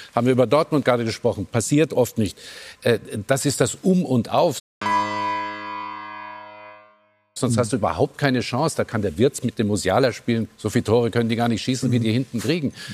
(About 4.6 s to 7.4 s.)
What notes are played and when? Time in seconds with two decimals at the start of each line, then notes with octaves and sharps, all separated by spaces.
4.81 G#2 B5